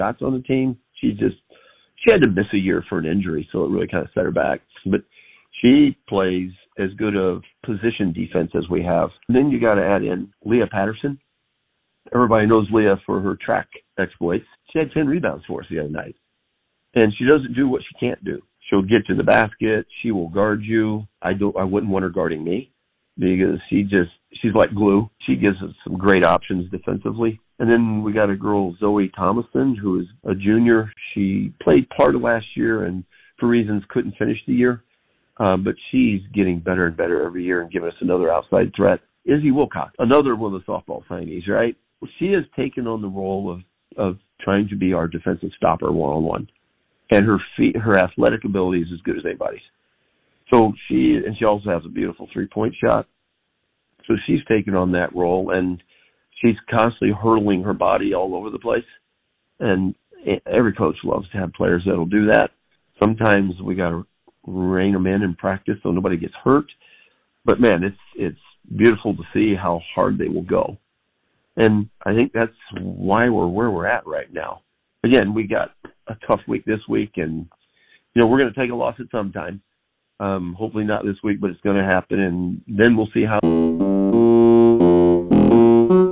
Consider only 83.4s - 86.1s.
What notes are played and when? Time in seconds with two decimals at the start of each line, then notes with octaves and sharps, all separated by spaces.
83.42 E2
83.80 G2
84.12 A#2
84.79 F2
85.30 E1
85.50 A#2
85.89 F#3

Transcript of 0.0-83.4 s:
shots on the team. She just she had to miss a year for an injury, so it really kind of set her back. But She plays as good of position defense as we have. And then you got to add in Leah Patterson. Everybody knows Leah for her track exploits. She had 10 rebounds for us the other night. And she doesn't do what she can't do. She'll get to the basket. She will guard you. I don't, I wouldn't want her guarding me because she just, she's like glue. She gives us some great options defensively. And then we got a girl, Zoe Thomason, who is a junior. She played part of last year and for reasons couldn't finish the year. Uh, but she's getting better and better every year and giving us another outside threat. Izzy Wilcox, another one of the softball signees, right? She has taken on the role of, of trying to be our defensive stopper one on one. And her feet, her athletic ability is as good as anybody's. So she, and she also has a beautiful three point shot. So she's taken on that role and she's constantly hurling her body all over the place. And every coach loves to have players that'll do that. Sometimes we got to rein them in in practice so nobody gets hurt. But man, it's it's beautiful to see how hard they will go. And I think that's why we're where we're at right now. Again, we got a tough week this week and you know, we're going to take a loss at some time. Um, hopefully not this week, but it's going to happen and then we'll see how